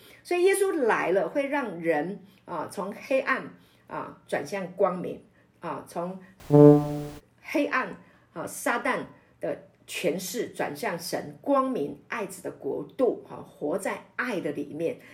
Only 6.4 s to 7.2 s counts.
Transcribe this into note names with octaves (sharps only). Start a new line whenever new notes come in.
D3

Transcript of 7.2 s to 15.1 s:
黑暗啊撒旦的权势转向神光明爱子的国度啊，活在爱的里面